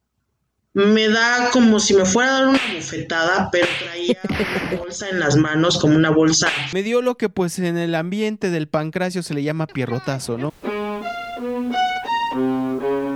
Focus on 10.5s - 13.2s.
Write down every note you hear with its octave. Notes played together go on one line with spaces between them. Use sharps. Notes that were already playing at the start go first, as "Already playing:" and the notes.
G#3
F5
B3
F#5
A#5
C3
C#3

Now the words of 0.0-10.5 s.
me da como si me fuera a dar una bofetada, pero traía una bolsa en las manos, como una bolsa Me dio lo que pues en el ambiente del pancracio se le llama pierrotazo, ¿no?